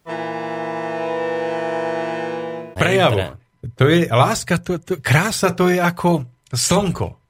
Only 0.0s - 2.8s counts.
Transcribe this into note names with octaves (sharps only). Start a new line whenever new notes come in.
A#2 E3